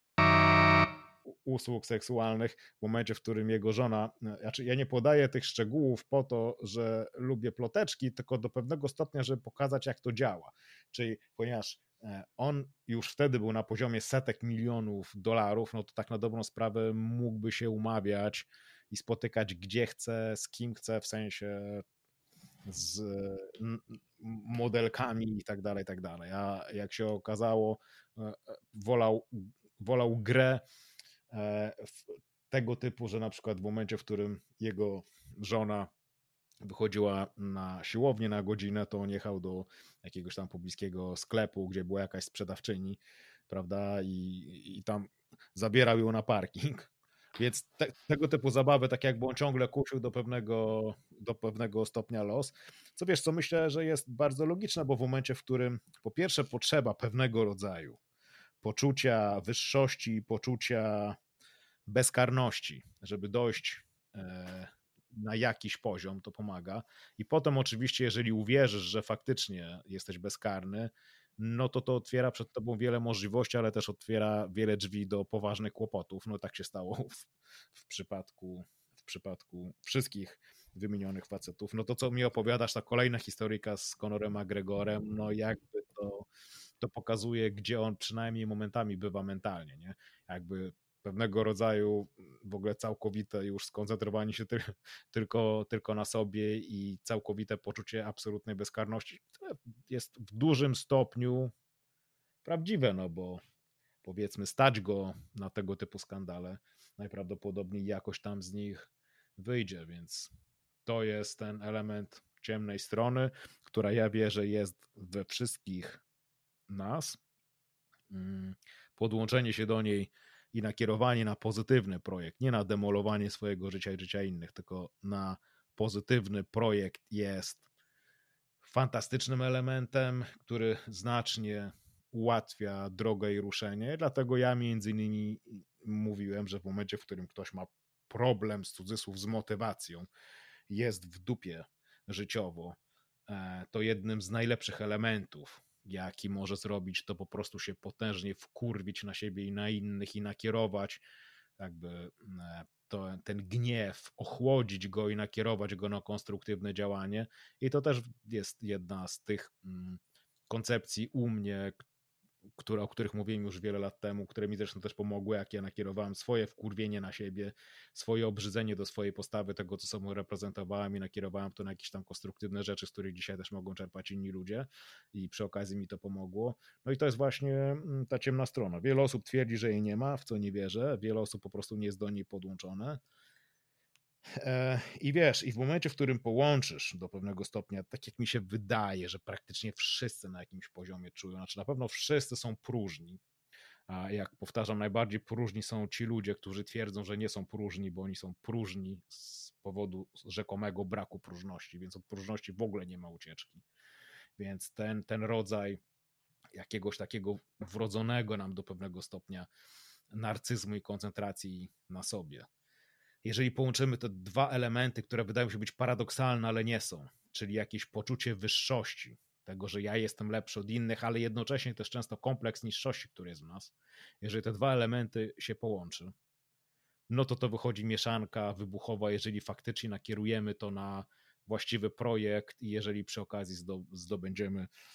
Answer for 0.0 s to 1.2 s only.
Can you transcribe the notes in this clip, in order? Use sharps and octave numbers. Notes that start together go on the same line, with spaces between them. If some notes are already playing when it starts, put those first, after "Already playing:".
F#2 D#3 C#5 E5 A#5 D6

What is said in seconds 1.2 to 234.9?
usług seksualnych w momencie, w którym jego żona, znaczy ja nie podaję tych szczegółów po to, że lubię ploteczki, tylko do pewnego stopnia, żeby pokazać jak to działa. Czyli ponieważ e, on już wtedy był na poziomie setek milionów dolarów, no to tak na dobrą sprawę mógłby się umawiać i spotykać gdzie chce, z kim chce, w sensie z modelkami i tak dalej, i tak dalej. A jak się okazało, e, e, wolał, wolał grę e, tego typu, że na przykład w momencie, w którym jego żona wychodziła na siłownię na godzinę, to on jechał do jakiegoś tam pobliskiego sklepu, gdzie była jakaś sprzedawczyni, prawda, i, i tam zabierał ją na parking więc te, tego typu zabawy, tak jakby on ciągle kusił do pewnego, do pewnego stopnia los. Co wiesz, co myślę, że jest bardzo logiczne, bo w momencie, w którym po pierwsze potrzeba pewnego rodzaju poczucia wyższości, poczucia bezkarności, żeby dojść e, na jakiś poziom, to pomaga. I potem oczywiście, jeżeli uwierzysz, że faktycznie jesteś bezkarny, no to to otwiera przed tobą wiele możliwości, ale też otwiera wiele drzwi do poważnych kłopotów. No tak się stało w, w przypadku w przypadku wszystkich wymienionych facetów. No to, co mi opowiadasz, ta kolejna historyjka z Conorem McGregorem, no jakby to, to pokazuje, gdzie on przynajmniej momentami bywa mentalnie, nie? Jakby pewnego rodzaju w ogóle całkowite już skoncentrowanie się ty, tylko, tylko na sobie i całkowite poczucie absolutnej bezkarności jest w dużym stopniu prawdziwe, no bo powiedzmy stać go na tego typu skandale, najprawdopodobniej jakoś tam z nich wyjdzie, więc to jest ten element ciemnej strony, która ja wierzę jest we wszystkich nas. Mm, podłączenie się do niej i nakierowanie na pozytywny projekt, nie na demolowanie swojego życia i życia innych, tylko na pozytywny projekt jest fantastycznym elementem, który znacznie ułatwia drogę i ruszenie. Dlatego ja między innymi mówiłem, że w momencie, w którym ktoś ma problem z cudzysłów z motywacją, jest w dupie życiowo, e, to jednym z najlepszych elementów jaki może zrobić, to po prostu się potężnie wkurwić na siebie i na innych i nakierować jakby e, to, ten gniew, ochłodzić go i nakierować go na konstruktywne działanie. I to też jest jedna z tych mm, koncepcji u mnie, które, o których mówiłem już wiele lat temu, które mi zresztą też pomogły, jak ja nakierowałem swoje wkurwienie na siebie, swoje obrzydzenie do swojej postawy, tego, co sobą reprezentowałem i nakierowałem to na jakieś tam konstruktywne rzeczy, z których dzisiaj też mogą czerpać inni ludzie i przy okazji mi to pomogło. No i to jest właśnie mm, ta ciemna strona. Wiele osób twierdzi, że jej nie ma, w co nie wierzę, wiele osób po prostu nie jest do niej podłączone, I wiesz, i w momencie, w którym połączysz do pewnego stopnia, tak jak mi się wydaje, że praktycznie wszyscy na jakimś poziomie czują, znaczy na pewno wszyscy są próżni, a jak powtarzam, najbardziej próżni są ci ludzie, którzy twierdzą, że nie są próżni, bo oni są próżni z powodu rzekomego braku próżności, więc od próżności w ogóle nie ma ucieczki. Więc ten, ten rodzaj jakiegoś takiego wrodzonego nam do pewnego stopnia narcyzmu i koncentracji na sobie jeżeli połączymy te dwa elementy, które wydają się być paradoksalne, ale nie są, czyli jakieś poczucie wyższości, tego, że ja jestem lepszy od innych, ale jednocześnie też często kompleks niższości, który jest w nas, jeżeli te dwa elementy się połączy, no to to wychodzi mieszanka wybuchowa, jeżeli faktycznie nakierujemy to na właściwy projekt i jeżeli przy okazji zdobędziemy